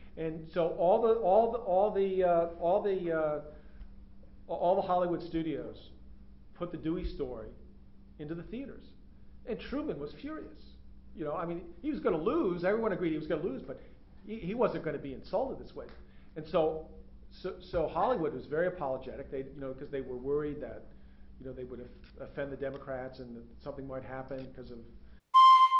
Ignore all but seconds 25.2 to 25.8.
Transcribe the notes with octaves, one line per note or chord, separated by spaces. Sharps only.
C6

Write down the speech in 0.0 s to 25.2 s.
And so all the all the all the uh, all the uh, all the Hollywood studios put the Dewey story into the theaters, and Truman was furious. You know, I mean, he was going to lose. Everyone agreed he was going to lose, but he, he wasn't going to be insulted this way. And so, so, so Hollywood was very apologetic. They, you know, because they were worried that, you know, they would offend the Democrats and that something might happen because of